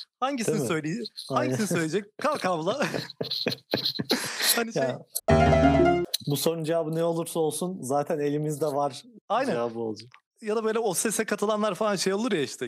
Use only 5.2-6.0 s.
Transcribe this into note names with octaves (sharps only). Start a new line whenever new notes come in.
D#2 E5
F5
D#2
E5
C#3 F5
E5
F3
F5